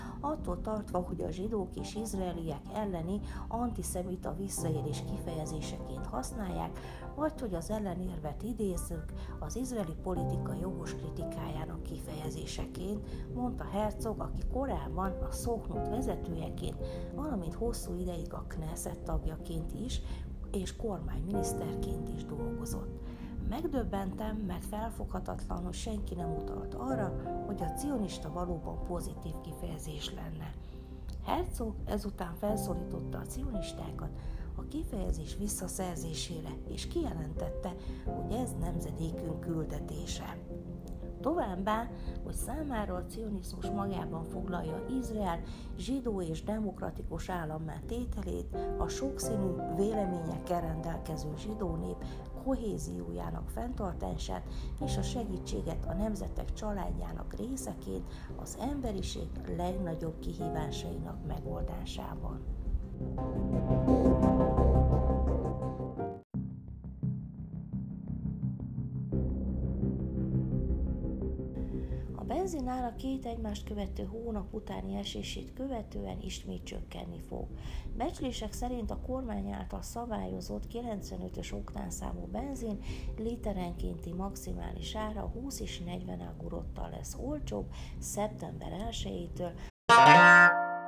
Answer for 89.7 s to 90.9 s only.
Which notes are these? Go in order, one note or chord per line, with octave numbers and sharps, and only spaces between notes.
A#3
C3
D3
F3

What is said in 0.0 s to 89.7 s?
attól tartva, hogy a zsidók és izraeliek elleni antiszemita visszaélés kifejezéseként használják, vagy hogy az ellenérvet idézzük az izraeli politika jogos kritikájának kifejezéseként, mondta Herzog, aki korábban a Szoknut vezetőjeként, valamint hosszú ideig a Knesset tagjaként is és kormányminiszterként is dolgozott. Megdöbbentem, mert felfoghatatlan, hogy senki nem utalt arra, hogy a cionista valóban pozitív kifejezés lenne. Herzog ezután felszólította a cionistákat a kifejezés visszaszerzésére, és kijelentette, hogy ez nemzedékünk küldetése. Továbbá, hogy számára a cionizmus magában foglalja Izrael zsidó és demokratikus állammá tételét, a sokszínű véleményekkel rendelkező zsidó nép kohéziójának fenntartását és a segítséget a nemzetek családjának részeként az emberiség legnagyobb kihívásainak megoldásában. Benzin ára két egymást követő hónap utáni esését követően ismét csökkenni fog. Becslések szerint a kormány által szabályozott 95-ös oktánszámú benzin literenkénti maximális ára 20 és 40 agurottal lesz olcsóbb szeptember 1-től,